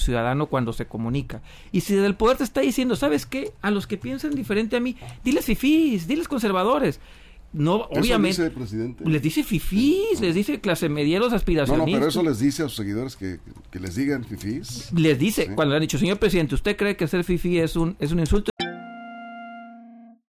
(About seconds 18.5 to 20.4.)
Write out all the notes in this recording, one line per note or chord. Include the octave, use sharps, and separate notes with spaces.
F3 A#3 C4 F5 G5 A6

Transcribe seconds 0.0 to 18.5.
ciudadano cuando se comunica. Y si del poder te está diciendo, ¿sabes qué? A los que piensan diferente a mí, diles fifís, diles conservadores. No, obviamente. dice el presidente. Les dice fifís, les dice clase medieros no, no, aspiracionistas. pero eso les dice a sus seguidores que, que les digan fifís. Les dice, Sí. cuando le han dicho, señor presidente, ¿usted cree que ser fifí es un, es un insulto?